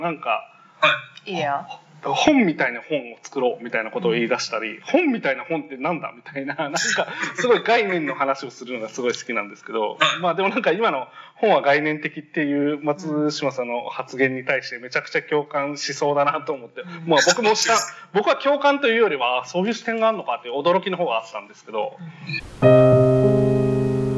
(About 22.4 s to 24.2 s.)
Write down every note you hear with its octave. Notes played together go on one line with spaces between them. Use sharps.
C3 D#5
C3
G#3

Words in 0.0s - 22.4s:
なんか、はい。いいや。本みたいな本を作ろうみたいなことを言い出したり、本みたいな本ってなんだみたいな、 なんか、すごい概念の話をするのがすごい好きなんですけど、まあでもなんか今の本は概念的っていう松島さんの発言に対してめちゃくちゃ共感しそうだなと思って、まあ僕もした、僕は共感というよりは、そういう視点があるのかっていう驚きの方があったんですけど、